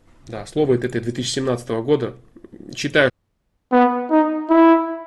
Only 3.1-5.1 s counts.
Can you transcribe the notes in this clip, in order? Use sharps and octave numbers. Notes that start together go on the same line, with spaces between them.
B3
D#4
E4